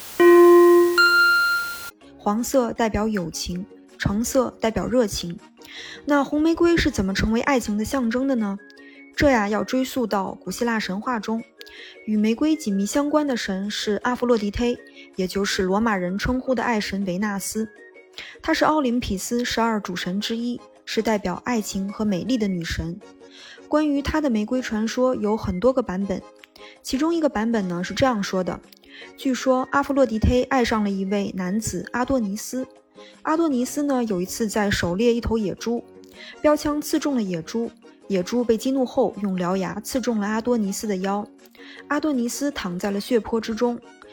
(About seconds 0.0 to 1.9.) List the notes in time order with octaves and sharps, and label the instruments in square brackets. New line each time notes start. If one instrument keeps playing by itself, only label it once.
[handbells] F4
F6